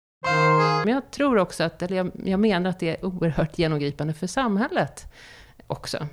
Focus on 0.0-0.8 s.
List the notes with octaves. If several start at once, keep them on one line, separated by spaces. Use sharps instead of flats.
D#3 C5 F5 C6
G#4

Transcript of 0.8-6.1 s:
Men jag tror också att, eller jag, jag menar att det är oerhört genomgripande för samhället också.